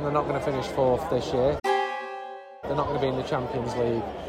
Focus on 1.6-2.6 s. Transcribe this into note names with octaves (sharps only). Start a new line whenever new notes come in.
G4 C5 C#5 G#5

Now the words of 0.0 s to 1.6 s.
They're not going to finish fourth this year.